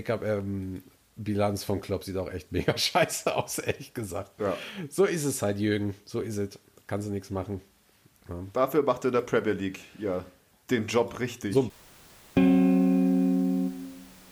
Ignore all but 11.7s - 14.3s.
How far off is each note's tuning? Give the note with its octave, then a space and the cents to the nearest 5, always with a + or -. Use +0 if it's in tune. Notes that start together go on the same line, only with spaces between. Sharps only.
F#3 +15 C4 +35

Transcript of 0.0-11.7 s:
Cup ähm, Bilanz vom Klopp sieht auch echt mega scheiße aus, ehrlich gesagt. Ja. So ist es halt, Jürgen. So ist es. Kannst du nichts machen. Ja. Dafür macht er der Premier League ja den Job richtig. So ein